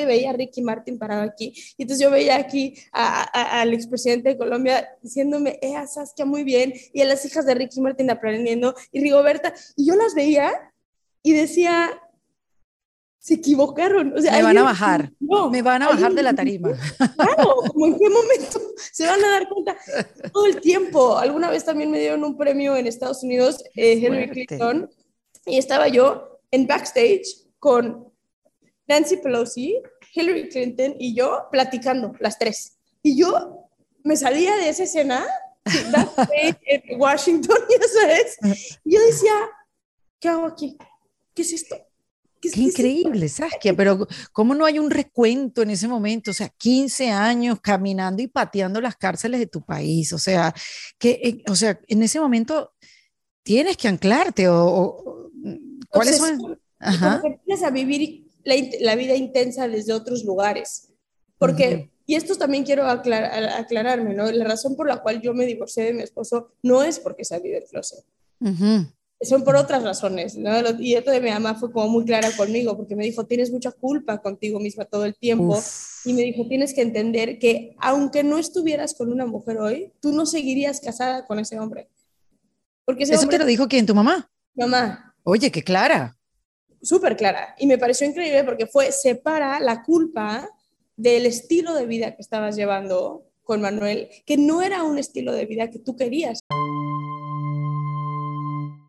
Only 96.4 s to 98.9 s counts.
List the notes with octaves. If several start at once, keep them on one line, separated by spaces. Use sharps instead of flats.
D3 C6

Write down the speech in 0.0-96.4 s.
y veía a Ricky Martin parado aquí. Y entonces yo veía aquí al expresidente de Colombia diciéndome, eh, Saskia, muy bien. Y a las hijas de Ricky Martin aprendiendo. Y Rigoberta. Y yo las veía y decía, se equivocaron. O sea, me van a bajar, no, me van a bajar de la tarima. Claro, como en qué momento se van a dar cuenta todo el tiempo. Alguna vez también me dieron un premio en Estados Unidos, eh, Hillary Clinton, y estaba yo en backstage con Nancy Pelosi, Hillary Clinton y yo platicando, las tres. Y yo me salía de esa escena, en Washington, ya sabes, y yo decía, ¿qué hago aquí? ¿Qué es esto? Qué, increíble, Saskia, pero ¿cómo no hay un recuento en ese momento? O sea, 15 años caminando y pateando las cárceles de tu país, o sea, que, eh, o sea, en ese momento tienes que anclarte o, ¿cuáles son? Ajá. Empiezas a vivir la, vida intensa desde otros lugares, porque, y esto también quiero aclararme, ¿no? La razón por la cual yo me divorcié de mi esposo no es porque salí del closet. Uh son por otras razones, ¿no? Y esto de mi mamá fue como muy clara conmigo, porque me dijo, tienes mucha culpa contigo misma todo el tiempo, y me dijo, tienes que entender que aunque no estuvieras con una mujer hoy, tú no seguirías casada con ese hombre. Porque ese ¿Eso te lo dijo quién, tu mamá? Mamá. Oye, qué clara. súper clara. Y me pareció increíble porque fue, separa la culpa del estilo de vida que estabas llevando con Manuel, que no era un estilo de vida que tú querías